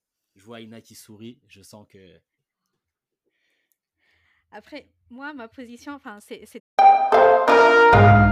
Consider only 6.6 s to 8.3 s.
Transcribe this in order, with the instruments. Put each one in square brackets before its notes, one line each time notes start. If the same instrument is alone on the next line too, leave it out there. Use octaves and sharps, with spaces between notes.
[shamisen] G5
[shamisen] A4 F5 [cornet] C5
[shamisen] D4 E4 F4 [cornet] A#4
[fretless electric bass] B1 G#2 [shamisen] G#3 D4 F4 [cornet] F5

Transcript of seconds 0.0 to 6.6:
Je vois Ina qui sourit, je sens que... Après, moi, ma position, enfin, c'est